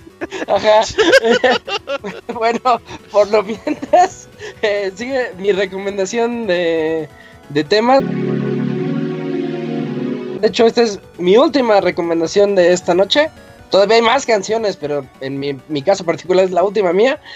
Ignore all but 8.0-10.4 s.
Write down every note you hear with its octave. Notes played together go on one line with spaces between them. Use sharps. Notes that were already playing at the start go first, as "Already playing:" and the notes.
Already playing: C#3 F3 G#3 B3 F#4
F#4
D#3 A#3 C#4
F4
C#3 G#3 B3 F#4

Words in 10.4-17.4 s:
De hecho, esta es mi última recomendación de esta noche. Todavía hay más canciones, pero en mi, mi caso particular es la última mía.